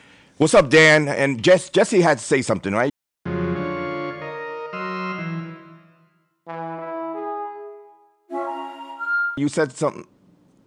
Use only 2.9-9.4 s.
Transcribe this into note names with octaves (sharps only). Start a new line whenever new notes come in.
F2 C#3 F3 F#3 G#3
D3 F4 C#5
A#4 D#5
F#3 D#5 C6 E6 F6
E3
E3
E4
G#4
C#4 F4 E5
A#5
F6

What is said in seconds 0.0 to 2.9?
What's up, Dan? And Jess Jesse had to say something, right?